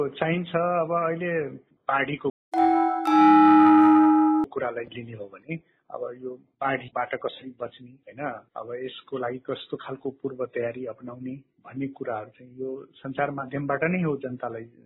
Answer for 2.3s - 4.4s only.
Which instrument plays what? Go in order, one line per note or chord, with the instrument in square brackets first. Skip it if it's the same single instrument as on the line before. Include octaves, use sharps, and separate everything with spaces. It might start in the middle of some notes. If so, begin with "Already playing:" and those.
[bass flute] E4 [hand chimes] F#5 G5
[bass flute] D#4 [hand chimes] G#5 E6